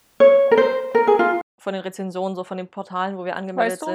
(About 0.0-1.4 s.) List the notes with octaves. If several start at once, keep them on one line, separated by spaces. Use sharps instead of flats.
C#5
A#4
C5
A#4
G#4
F4